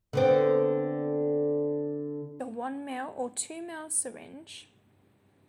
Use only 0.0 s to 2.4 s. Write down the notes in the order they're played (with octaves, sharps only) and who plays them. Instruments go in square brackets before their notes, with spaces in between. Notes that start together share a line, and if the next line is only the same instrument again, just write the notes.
[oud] D3 B3 C4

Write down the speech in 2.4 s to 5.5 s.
a 1 ml or 2 ml syringe.